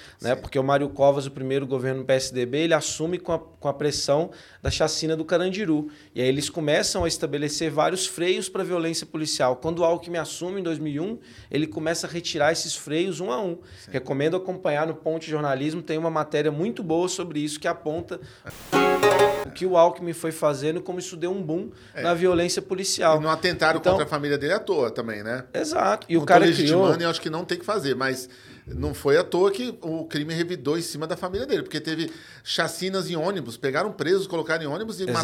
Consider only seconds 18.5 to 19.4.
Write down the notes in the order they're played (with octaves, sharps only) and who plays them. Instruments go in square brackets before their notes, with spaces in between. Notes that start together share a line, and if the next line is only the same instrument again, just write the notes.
[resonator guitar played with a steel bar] F#3 C#4 G#4 C#5
[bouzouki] G#3
F#3
G#3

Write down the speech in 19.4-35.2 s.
o que o Alckmin foi fazendo e como isso deu um boom na violência policial. E não atentaram Então- contra a família dele à toa também, né? Exato. E Não o cara criou. legitimando e eu acho que não tem que fazer, mas não foi à toa que o crime revidou em cima da família dele, porque teve chacinas em ônibus, pegaram presos, colocaram em ônibus e Exato.